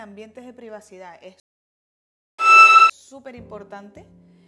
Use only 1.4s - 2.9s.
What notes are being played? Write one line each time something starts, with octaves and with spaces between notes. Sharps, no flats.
E6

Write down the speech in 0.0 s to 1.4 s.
ambientes de privacidad. Es